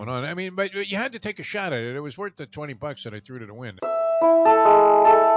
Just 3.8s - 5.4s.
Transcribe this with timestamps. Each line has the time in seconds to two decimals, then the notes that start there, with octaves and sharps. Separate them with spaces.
3.82 E5
4.21 E4
4.45 A4
4.65 G#3
5.05 A4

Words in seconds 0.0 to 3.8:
going on? I mean, but you had to take a shot at it. It was worth the twenty bucks that I threw to the wind.